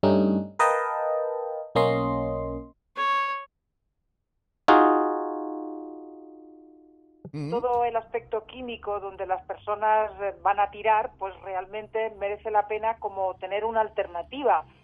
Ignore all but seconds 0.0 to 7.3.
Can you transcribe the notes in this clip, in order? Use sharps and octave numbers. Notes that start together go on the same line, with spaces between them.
G2 G3 A3 C#4 D#4
A#4 B4 D#5 F5 G5 A5
B1 A#3 C#4 D#5 C6
C#5
D#4 F4 F#4 G#4